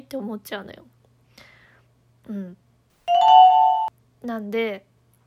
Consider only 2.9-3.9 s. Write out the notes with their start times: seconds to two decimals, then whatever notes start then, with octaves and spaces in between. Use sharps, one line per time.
3.08 F5
3.15 F#5
3.21 A5
3.28 F#5